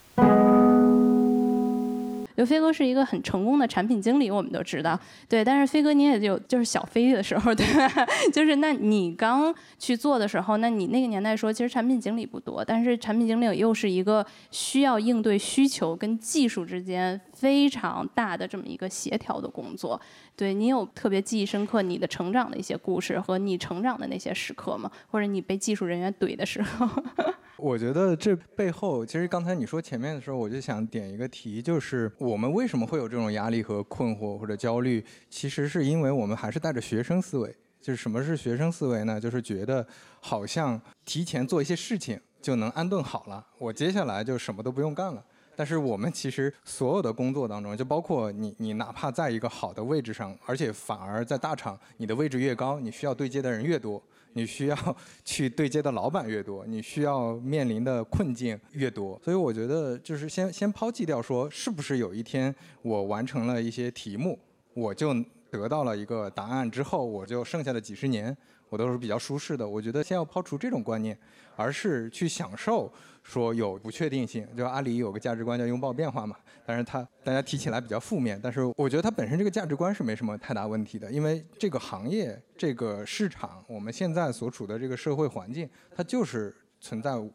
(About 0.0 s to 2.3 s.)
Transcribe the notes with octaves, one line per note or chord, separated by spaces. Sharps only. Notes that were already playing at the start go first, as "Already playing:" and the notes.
G#3 B3